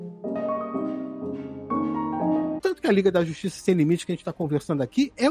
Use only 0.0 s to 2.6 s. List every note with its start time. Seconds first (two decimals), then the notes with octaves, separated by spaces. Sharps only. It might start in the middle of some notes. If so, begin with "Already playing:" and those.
Already playing: F3 G#3
0.24 C#3 G3 A#3 C#4 D#5
0.36 D#5
0.48 C#6
0.61 D#6
0.73 C3 G3 C4 D#4
1.22 F2 C#3 G#3
1.70 F2 D#3 A#3 C#4 C#6
1.94 A#5
2.13 G5
2.19 G#2 F3 C4 D#4 G#5
2.36 D#5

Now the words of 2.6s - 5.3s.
Tanto que a Liga da Justiça Sem Limites, que a gente tá conversando aqui, é